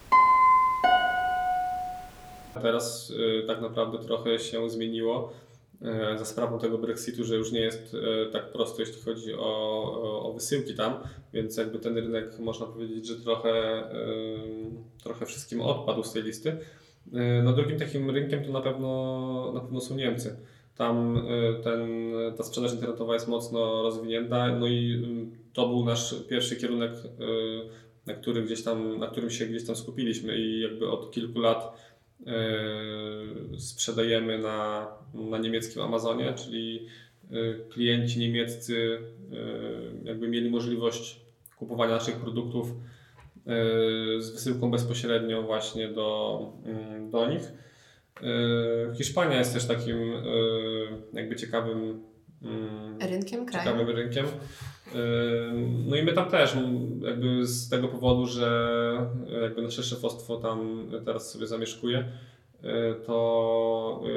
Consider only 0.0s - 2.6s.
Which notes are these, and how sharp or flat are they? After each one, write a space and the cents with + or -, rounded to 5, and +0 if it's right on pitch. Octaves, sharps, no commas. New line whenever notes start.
C6 -30
F#5 -20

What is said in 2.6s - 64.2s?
Teraz e, tak naprawdę trochę się zmieniło za sprawą tego Brexitu, że już nie jest tak prosto, jeśli chodzi o, o wysyłki tam, więc jakby ten rynek można powiedzieć, że trochę trochę wszystkim odpadł z tej listy. No drugim takim rynkiem to na pewno, na pewno są Niemcy. Tam ten, ta sprzedaż internetowa jest mocno rozwinięta, no i to był nasz pierwszy kierunek, na, który gdzieś tam, na którym się gdzieś tam skupiliśmy i jakby od kilku lat sprzedajemy na, na niemieckim Amazonie, czyli klienci niemieccy jakby mieli możliwość kupowania naszych produktów z wysyłką bezpośrednio właśnie do, do nich. Hiszpania jest też takim jakby ciekawym mm, rynkiem, ciekawym rynkiem. No i my tam też, jakby z tego powodu, że jakby nasze szefostwo tam teraz sobie zamieszkuje, to